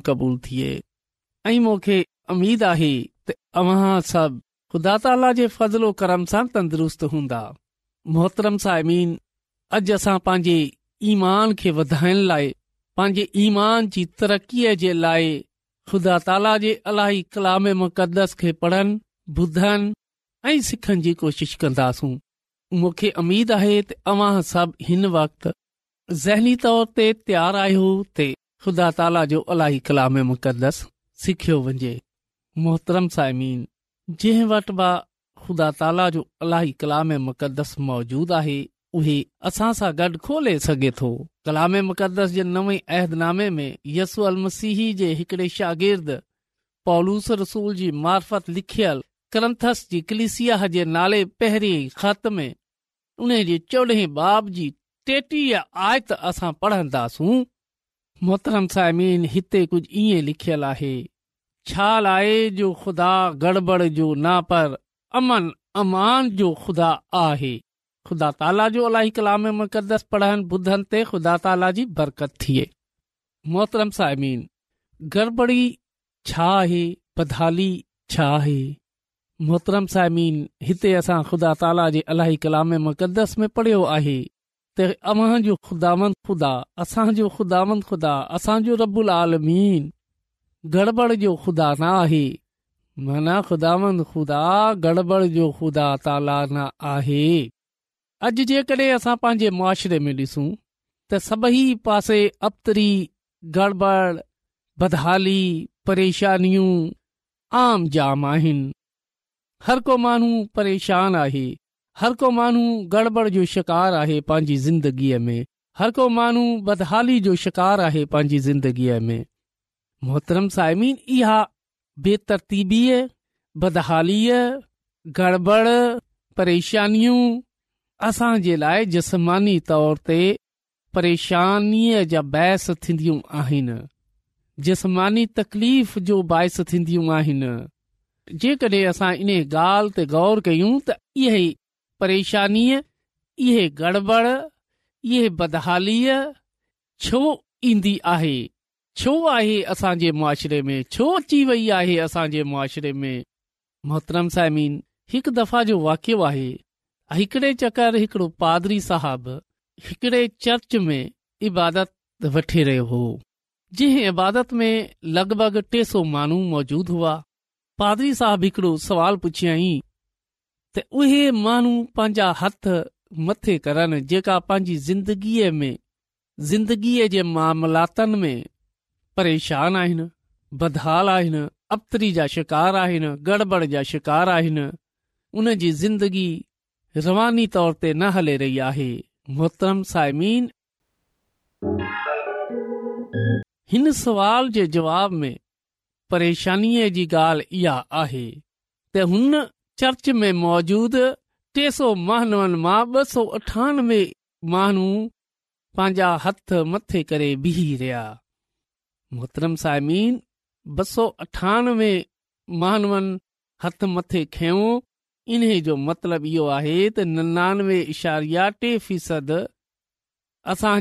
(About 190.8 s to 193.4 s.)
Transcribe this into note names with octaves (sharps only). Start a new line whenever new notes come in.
F#2 G#3 D4 E4 F#4 G#4
G#5 A#5 C6 D#6 F6 G#6
A4 D5 E5 F#5 D#6 E6
G#4 D5 F#5
A#3 G#4 B4
A2 G3 A#3 C4 G#6